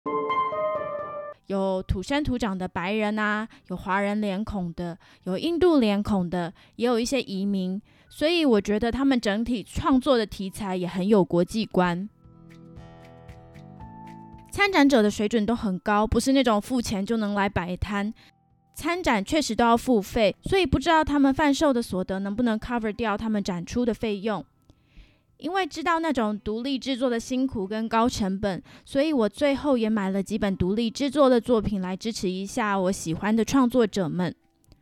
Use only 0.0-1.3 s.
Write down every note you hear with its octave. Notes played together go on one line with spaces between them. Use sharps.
D4 A4 C5 C6
C6
D#5
D5
D5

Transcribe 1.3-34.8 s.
有土生土长的白人啊，有华人脸孔的，有印度脸孔的，也有一些移民。所以我觉得他们整体创作的题材也很有国际观，参展者的水准都很高，不是那种付钱就能来摆摊。参展确实都要付费，所以不知道他们贩售的所得能不能 cover 掉他们展出的费用。因为知道那种独立制作的辛苦跟高成本，所以我最后也买了几本独立制作的作品来支持一下我喜欢的创作者们。